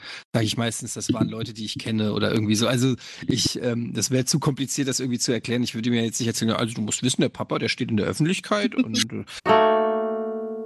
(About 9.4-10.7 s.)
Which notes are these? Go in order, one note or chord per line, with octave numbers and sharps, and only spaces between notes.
A3 A#3 D#4 F#4